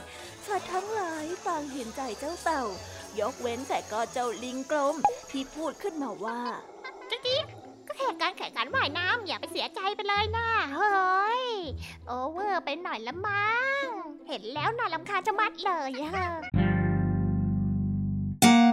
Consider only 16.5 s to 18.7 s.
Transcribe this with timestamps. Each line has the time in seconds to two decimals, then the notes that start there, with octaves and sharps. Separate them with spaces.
16.54 G1 F3 G3
18.42 A#3 F5 F#5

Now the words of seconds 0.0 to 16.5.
สัตว์ทั้งหลายต่างเห็นใจเจ้าเต่ายกเว้นแต่ก็เจ้าลิงกลมที่พูดขึ้นมาว่าค่การแข่งขันว่ายน้ำอย่าไปเสียใจไปเลยนะเฮ้ยโอเวอร์ไปหน่อยละมั้งเห็นแล้วน่าลำคาญจะมัดเลยฮะ